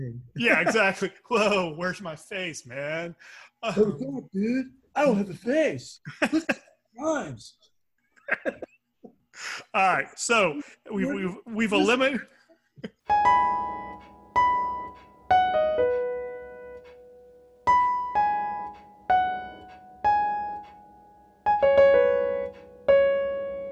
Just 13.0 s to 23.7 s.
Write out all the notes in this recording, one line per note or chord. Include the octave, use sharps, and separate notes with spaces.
G#5
B5
B5
F#5
D#5
B4
B5
G#5
F#5
G#5
G#5
C#5
C#5
B4
C#5